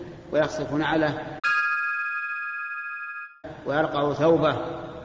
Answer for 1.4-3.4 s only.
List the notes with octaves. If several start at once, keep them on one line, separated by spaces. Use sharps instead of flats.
D#6 F6 G#6 D#7